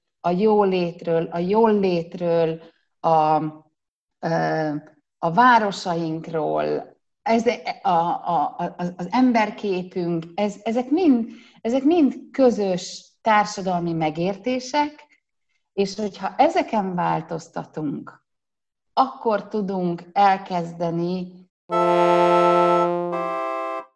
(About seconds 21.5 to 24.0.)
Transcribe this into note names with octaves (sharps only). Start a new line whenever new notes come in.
F3 A4 E5
E4 G4 C5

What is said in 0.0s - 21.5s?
a jólétről, a jóllétről, a, a városainkról, ez, a, a, a, az emberképünk, ez, ezek, mind, ezek mind közös társadalmi megértések, és hogyha ezeken változtatunk, akkor tudunk elkezdeni